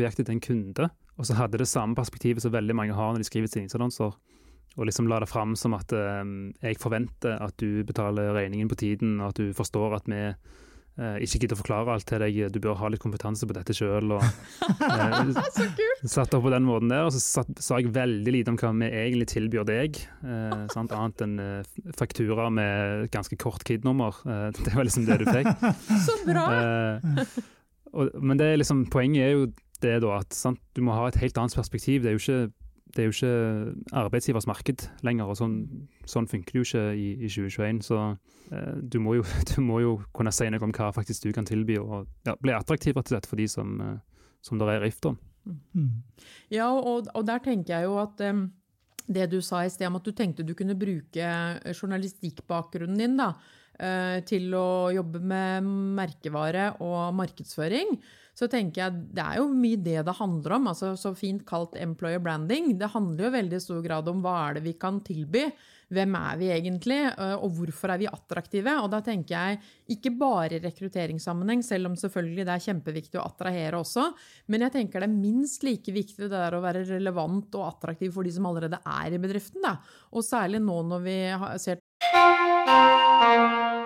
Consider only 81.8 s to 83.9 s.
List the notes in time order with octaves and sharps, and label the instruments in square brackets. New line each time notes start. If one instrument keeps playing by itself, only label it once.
[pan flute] F5
[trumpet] F4 [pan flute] G5
[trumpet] C4 [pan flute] A#5
[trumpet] A#3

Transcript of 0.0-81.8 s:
på jakt etter en kunde og så hadde det samme perspektivet som veldig mange har når de skriver stillingsannonser. Og liksom la det fram som at eh, jeg forventer at du betaler regningen på tiden, og at du forstår at vi ikke gidder å forklare alt til deg, du bør ha litt kompetanse på dette sjøl. Eh, så kult! Satt opp på den måten der, og så sa jeg veldig lite om hva vi egentlig tilbyr deg. Eh, sant? Annet enn eh, faktura med ganske kort KID-nummer. Eh, det var liksom det du fikk. Så bra! og, men det er liksom, poenget er jo det da at sant, du må ha et helt annet perspektiv. Det er jo ikke, er jo ikke arbeidsgivers marked lenger, og sånn, sånn funker det jo ikke i, i 2021. Så eh, du, må jo, du, må jo, kunne si noe om hva faktisk du kan tilby, og ja, bli attraktiv rett og slett for de som, eh, som det er rift om. Mm. Ja, og, og, der tenker jeg jo at um, det du sa i sted om at du tenkte du kunne bruke journalistikkbakgrunnen din da, til å jobbe med merkevare og markedsføring, så tenker jeg det er jo mye det det handler om. altså Så fint kalt employer branding. Det handler jo veldig stor grad om hva er det vi kan tilby. Hvem er vi egentlig, øh, og hvorfor er vi attraktive? Og da tenker jeg ikke bare i rekrutteringssammenheng, selv om selvfølgelig det er kjempeviktig å attrahere også, men jeg tenker det er minst like viktig det der å være relevant og attraktiv for de som allerede er i bedriften. Da. Og særlig nå når vi ser